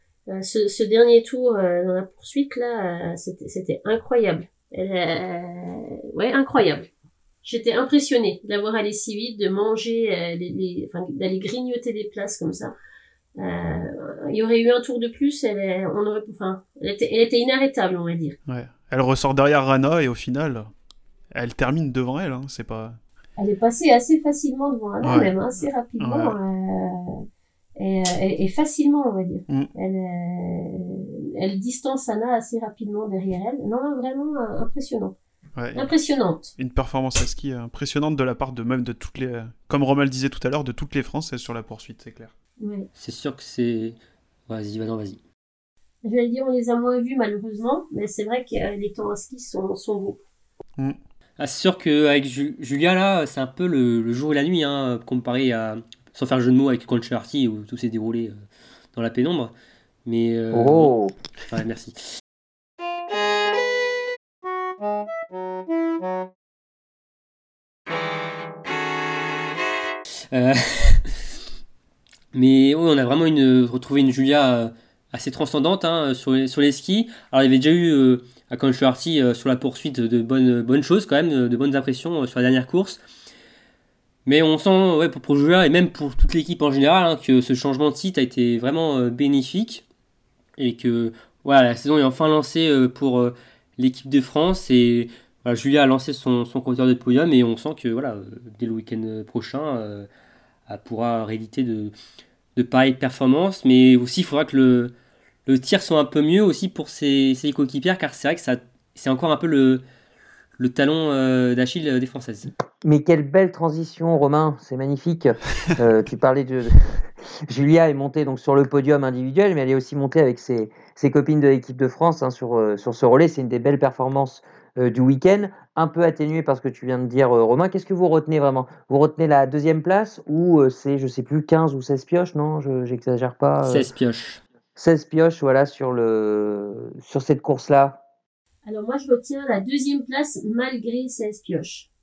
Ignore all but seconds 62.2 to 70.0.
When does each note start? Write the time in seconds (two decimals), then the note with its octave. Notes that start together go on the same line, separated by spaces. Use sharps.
62.80 F4
63.10 G#3 G#4
63.54 B4
64.45 F#4
64.80 G#3
65.07 E5
65.32 F#3
65.69 E4
66.01 F#3
67.87 D#3 E3 G3 G#3
68.65 D#3 C#4 F#4 G#4 A4
69.56 D#4 F#4 G#4 C5 E5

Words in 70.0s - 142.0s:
Euh... mais oui, on a vraiment une, retrouvé une Julia euh, assez transcendante hein, sur, les, sur les skis. Alors, il y avait déjà eu euh, à Concherty euh, sur la poursuite de bonnes, bonnes choses, quand même, de bonnes impressions sur la dernière course. Mais on sent, ouais, pour, Julia et même pour toute l'équipe en général, hein, que ce changement de site a été vraiment bénéfique. Et que voilà, la saison est enfin lancée pour l'équipe de France et voilà, Julia a lancé son, son compteur de podium et on sent que voilà, dès le week-end prochain, euh, elle pourra rééditer de, de pareilles performances. Mais aussi, il faudra que le, le tir soit un peu mieux aussi pour ses, ses coéquipières car c'est vrai que ça, c'est encore un peu le, le talon euh, d'Achille des Françaises. Mais quelle belle transition, Romain, c'est magnifique. euh, tu parlais de. Julia est montée donc sur le podium individuel, mais elle est aussi montée avec ses, ses copines de l'équipe de France hein, sur, euh, sur ce relais. C'est une des belles performances euh, du week-end, un peu atténuée par ce que tu viens de dire, euh, Romain. Qu'est-ce que vous retenez vraiment? Vous retenez la deuxième place ou euh, c'est, je sais plus, 15 ou 16 pioches? Non, je, j'exagère pas. 16 pioches. 16 pioches, voilà, sur, le, sur cette course-là. Alors moi, je retiens la deuxième place malgré 16 pioches.